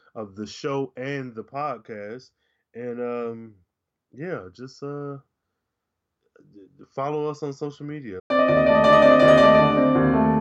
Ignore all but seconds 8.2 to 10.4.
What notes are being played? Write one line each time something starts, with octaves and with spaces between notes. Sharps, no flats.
C4 D5
D#5
D#2 D5
D#5
A3 D5
D#5
D3 D5
D#5
C4 D5
D#5
D#2 D5
D#5
A3 D5
D#5
D3 D5
C4
D#2
A3